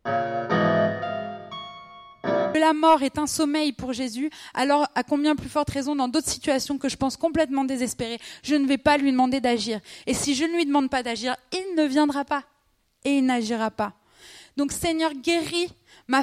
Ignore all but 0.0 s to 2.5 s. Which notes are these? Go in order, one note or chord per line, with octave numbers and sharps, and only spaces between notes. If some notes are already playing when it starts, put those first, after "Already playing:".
A#2 C#3
G#2 B2 E3 F3 C4 D#5
F5
C#6
C2 A#2 G3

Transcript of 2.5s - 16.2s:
la mort est un sommeil pour Jésus, alors à combien plus forte raison dans d'autres situations que je pense complètement désespérées, je ne vais pas lui demander d'agir. Et si je ne lui demande pas d'agir, il ne viendra pas et il n'agira pas. Donc Seigneur, guéris ma